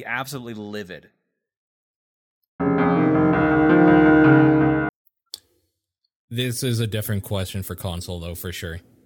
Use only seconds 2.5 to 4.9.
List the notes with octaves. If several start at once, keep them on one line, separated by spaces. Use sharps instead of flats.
F1 C#3
F2
C3 D#3
F1
C#2 D#3
C#2
F3
C#2
C#2
C#3
C#2
C#2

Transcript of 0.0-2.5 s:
absolutely livid.